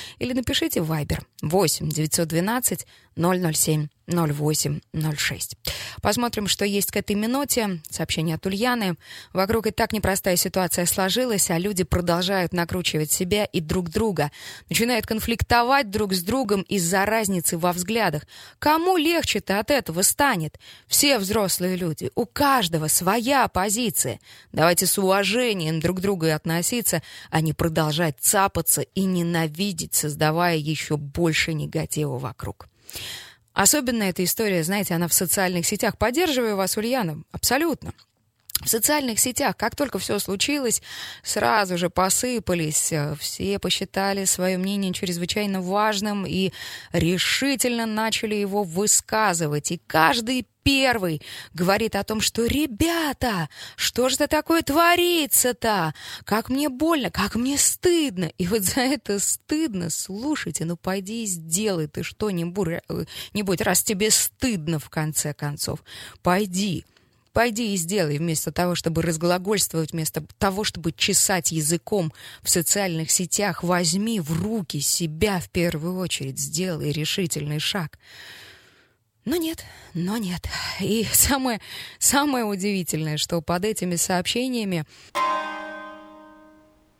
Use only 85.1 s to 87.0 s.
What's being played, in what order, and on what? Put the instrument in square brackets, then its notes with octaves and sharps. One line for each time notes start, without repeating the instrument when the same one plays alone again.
[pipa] G3 G#3 D#4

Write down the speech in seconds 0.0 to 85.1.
Или напишите в Viber 8 912 007 0806. Посмотрим, что есть к этой минуте. Сообщение от Ульяны. Вокруг и так непростая ситуация сложилась, а люди продолжают накручивать себя и друг друга. Начинают конфликтовать друг с другом из-за разницы во взглядах. Кому легче-то от этого станет? Все взрослые люди. У каждого своя позиция. Давайте с уважением друг к другу относиться, а не продолжать цапаться и ненавидеть, создавая еще больше негатива вокруг. Особенно эта история, знаете, она в социальных сетях. Поддерживаю вас, Ульяна, абсолютно. В социальных сетях, как только все случилось, сразу же посыпались. Э, все посчитали свое мнение чрезвычайно важным и решительно начали его высказывать. И каждый первый говорит о том, что «Ребята, что же это такое творится-то? Как мне больно, как мне стыдно!» И вот за это стыдно, слушайте, ну пойди и сделай ты что-нибудь, э, раз тебе стыдно в конце концов. Пойди, Пойди и сделай вместо того, чтобы разглагольствовать, вместо того, чтобы чесать языком в социальных сетях. Возьми в руки себя в первую очередь, сделай решительный шаг. Но нет, но нет. И самое, самое удивительное, что под этими сообщениями